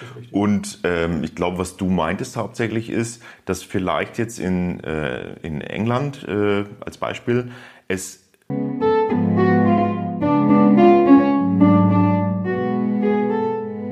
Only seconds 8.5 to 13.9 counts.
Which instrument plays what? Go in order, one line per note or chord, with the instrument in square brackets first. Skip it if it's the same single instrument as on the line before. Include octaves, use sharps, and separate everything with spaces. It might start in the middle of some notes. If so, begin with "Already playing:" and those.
Already playing: [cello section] C#3 G#3 B3
A4
G#2 F3 G#3 B3 G#4
F#4
F4
C#3 G#3 B3 D4
D4
F4
C#4
G#2 F#3 A3
D4
D4
B2 G#3 B3 F#4
G#4
A4
G#2 G#3 B3